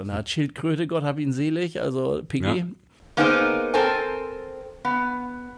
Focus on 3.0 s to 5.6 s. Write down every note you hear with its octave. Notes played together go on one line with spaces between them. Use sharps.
A#3 B3 D#4 G#4 A#4 C5
C4 A4 A#4 C5 G#5
B3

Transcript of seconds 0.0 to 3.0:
Und da hat Schildkröte, Gott hab ihn selig, also Piggy, ja.